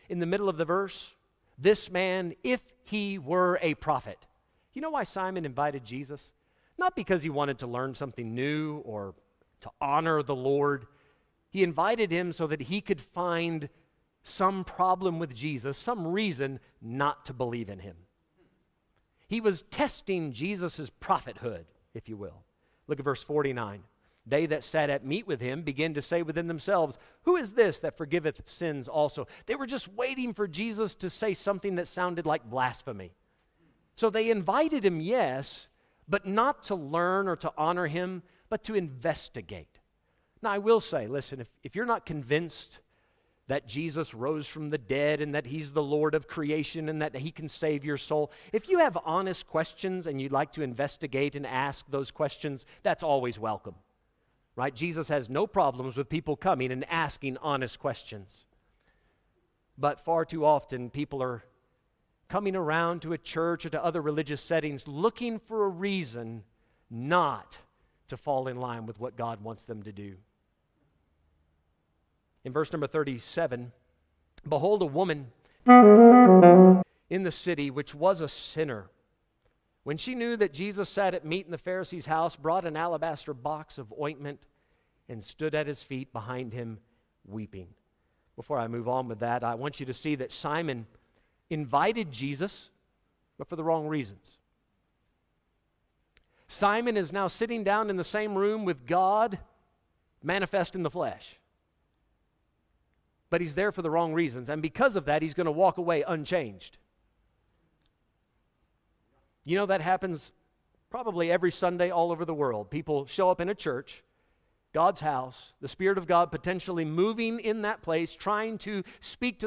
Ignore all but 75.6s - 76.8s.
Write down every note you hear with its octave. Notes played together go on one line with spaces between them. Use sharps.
B3
G#3
A#3
B3
F#3
F3
F#3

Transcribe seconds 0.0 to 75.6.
In the middle of the verse, this man, if he were a prophet. You know why Simon invited Jesus? Not because he wanted to learn something new or to honor the Lord. He invited him so that he could find some problem with Jesus, some reason not to believe in him. He was testing Jesus' prophethood, if you will. Look at verse 49. They that sat at meat with him began to say within themselves, Who is this that forgiveth sins also? They were just waiting for Jesus to say something that sounded like blasphemy. So they invited him, yes, but not to learn or to honor him, but to investigate. Now, I will say, listen, if, if you're not convinced that Jesus rose from the dead and that he's the Lord of creation and that he can save your soul, if you have honest questions and you'd like to investigate and ask those questions, that's always welcome. Right? Jesus has no problems with people coming and asking honest questions. But far too often, people are coming around to a church or to other religious settings looking for a reason not to fall in line with what God wants them to do. In verse number 37, behold, a woman